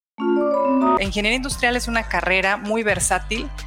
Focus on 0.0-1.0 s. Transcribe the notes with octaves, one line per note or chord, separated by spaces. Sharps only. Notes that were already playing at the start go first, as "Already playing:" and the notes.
A3 C#4 F4
D5 D6
C#5 B5
C4
A#3 F#4 E5 A#5 D#6